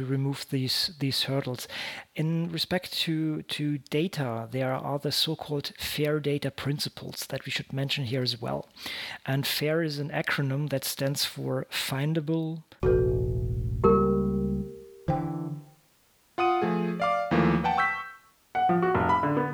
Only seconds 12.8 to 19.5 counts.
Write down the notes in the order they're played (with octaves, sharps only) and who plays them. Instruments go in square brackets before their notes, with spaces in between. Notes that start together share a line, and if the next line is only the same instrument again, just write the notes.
[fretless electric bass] E1 A1 [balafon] F#4 A4 B4
[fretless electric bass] C#2 G3 A#3 [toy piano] G4 A#4
[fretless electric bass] D3 E3 [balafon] C5 G5
[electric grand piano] F4 F#5 D#6 D#7
F3 A3 G#4
D5 F5 D6
D#2 E3 F3 A3 A#3
B4 F#5 G5 A5
C#6 E6 G6 B6
[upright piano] F#5
F3
F#4
F1
B5
D3
B3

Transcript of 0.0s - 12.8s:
remove these these hurdles. In respect to to data, there are the so-called FAIR data principles that we should mention here as well. And FAIR is an acronym that stands for findable,